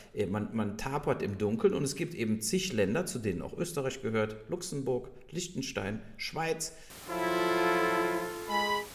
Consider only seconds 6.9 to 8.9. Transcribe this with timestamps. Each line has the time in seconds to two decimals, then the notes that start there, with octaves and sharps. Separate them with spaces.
7.08 F3 F#3 E4 F4 A4
8.49 G#3 B5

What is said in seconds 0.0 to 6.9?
Äh, man, man tapert im Dunkeln und es gibt eben zig Länder, zu denen auch Österreich gehört, Luxemburg, Liechtenstein, Schweiz,